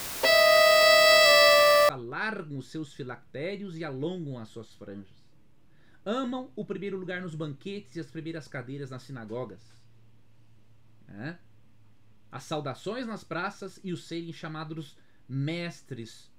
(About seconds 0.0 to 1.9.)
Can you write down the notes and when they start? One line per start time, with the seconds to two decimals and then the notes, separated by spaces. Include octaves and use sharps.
0.24 D#5 E5
1.26 D5